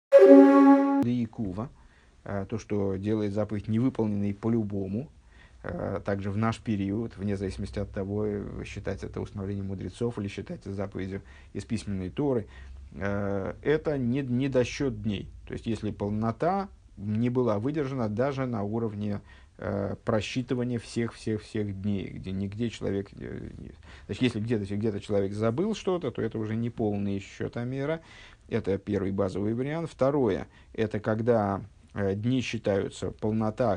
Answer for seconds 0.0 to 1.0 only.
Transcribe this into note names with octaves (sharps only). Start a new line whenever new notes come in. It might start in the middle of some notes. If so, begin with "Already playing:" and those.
C#5
G4
C#4